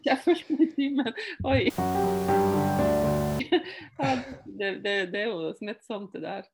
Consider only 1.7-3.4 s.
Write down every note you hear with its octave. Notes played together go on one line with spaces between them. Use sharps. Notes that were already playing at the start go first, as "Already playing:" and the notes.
F#2 F#4
G4
F#2
G2 G4
D3
D2 D4
D2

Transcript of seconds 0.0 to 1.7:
Jeg fulgte med timen. Oi.